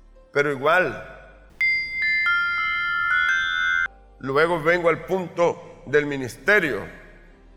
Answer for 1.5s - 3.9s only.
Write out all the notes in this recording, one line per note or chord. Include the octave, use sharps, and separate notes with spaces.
C7
A6
F6
E6
F#6
G6